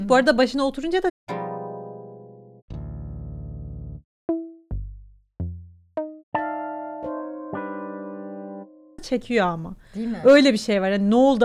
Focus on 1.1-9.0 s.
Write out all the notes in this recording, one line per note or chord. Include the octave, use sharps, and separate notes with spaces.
B2 F3 G3 G#3 B3 D#4
A1 D2
E4
G1
F2
D#4
D#4 D5 E5 F5 A5
D#4 C5 C#5
G3 D4 B4